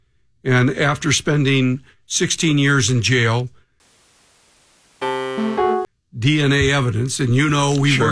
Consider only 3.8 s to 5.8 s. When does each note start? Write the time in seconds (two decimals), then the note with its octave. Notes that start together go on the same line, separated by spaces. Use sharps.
5.02 C3 A5
5.38 A3
5.57 F#4 G#4